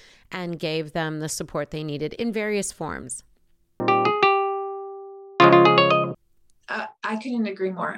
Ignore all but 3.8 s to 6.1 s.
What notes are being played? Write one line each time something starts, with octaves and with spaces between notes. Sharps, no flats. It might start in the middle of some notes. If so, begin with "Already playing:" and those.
Already playing: A#2 G3 C4 D#4
G4
G#4
G4
C#3 F3 G#3 F4
F4
G#4
C#5
D#5